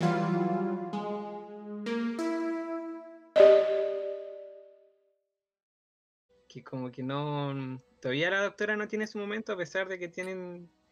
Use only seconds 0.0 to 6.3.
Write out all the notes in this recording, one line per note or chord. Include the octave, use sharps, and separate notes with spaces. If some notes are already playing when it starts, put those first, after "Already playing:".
E3 F#3 G3 F4
G#3
A#3
E4
G4 D5 D#5